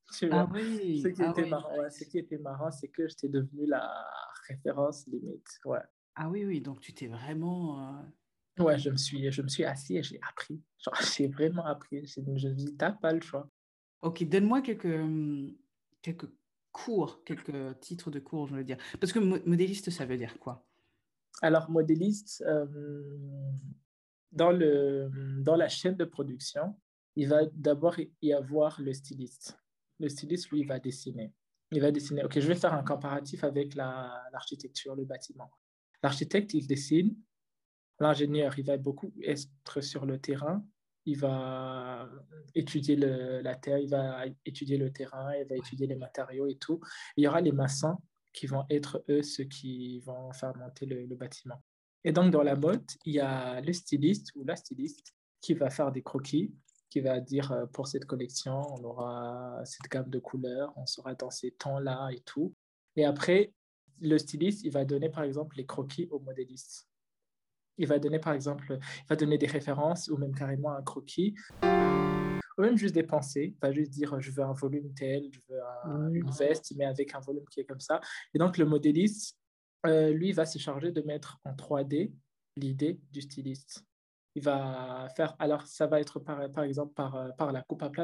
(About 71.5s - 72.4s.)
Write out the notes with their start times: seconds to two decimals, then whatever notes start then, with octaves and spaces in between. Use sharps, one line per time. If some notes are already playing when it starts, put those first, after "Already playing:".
71.62 F#3 F4 G4
71.80 D3